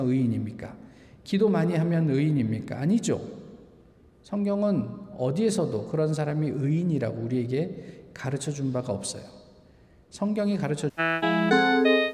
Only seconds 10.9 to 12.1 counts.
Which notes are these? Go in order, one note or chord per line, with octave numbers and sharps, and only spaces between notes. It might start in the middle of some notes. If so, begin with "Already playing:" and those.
E3
F3 G#3 E4
C4 G#4 A4 F#5
D#5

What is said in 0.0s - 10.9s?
의인입니까? 기도 많이 하면 의인입니까? 아니죠. 성경은 어디에서도 그런 사람이 의인이라고 우리에게 가르쳐 준 바가 없어요. 성경이 가르쳐